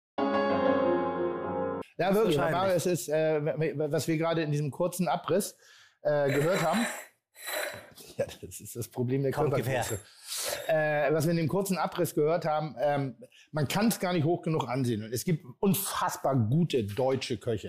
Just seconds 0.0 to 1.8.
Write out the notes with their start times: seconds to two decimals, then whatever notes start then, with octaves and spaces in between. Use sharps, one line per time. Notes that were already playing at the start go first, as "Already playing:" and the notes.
0.18 G#3 C#4 C#5
0.33 C#4 C#5
0.50 F#2 C4 C5
0.65 C#4 C#5
0.82 F3
1.13 F3
1.44 F#2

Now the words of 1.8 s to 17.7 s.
Ja, wirklich. Mario, es ist, äh, was wir gerade in diesem kurzen Abriss äh, gehört haben. Ja, das ist das Problem der Körpergröße. Äh, was wir in dem kurzen Abriss gehört haben, ähm, man kann es gar nicht hoch genug ansehen. Und es gibt unfassbar gute deutsche Köche.